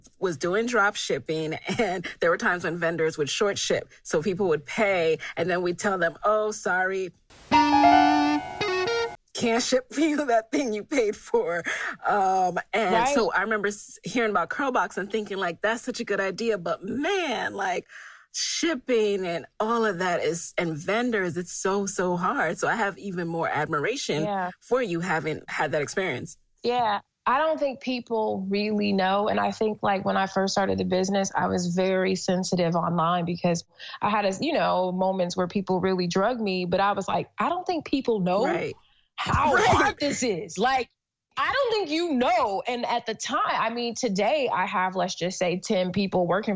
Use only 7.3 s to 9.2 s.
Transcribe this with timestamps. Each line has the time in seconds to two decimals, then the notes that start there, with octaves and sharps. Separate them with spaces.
7.52 D4 A#5
7.72 G#5
7.83 F5
7.92 F#5
8.61 G#4
8.68 F#4
8.87 A#4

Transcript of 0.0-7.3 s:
was doing drop shipping and there were times when vendors would short ship. So people would pay and then we'd tell them, oh, sorry,